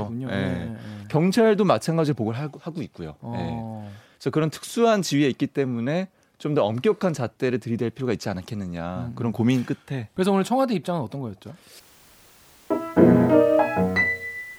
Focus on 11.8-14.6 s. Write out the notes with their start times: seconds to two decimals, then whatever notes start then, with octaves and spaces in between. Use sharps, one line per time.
12.70 E4
12.96 F#2 B2 E3 F3 G#3 B3
13.29 D#4 A#4 D5
13.59 E5 G#5
13.76 F#2
13.96 B6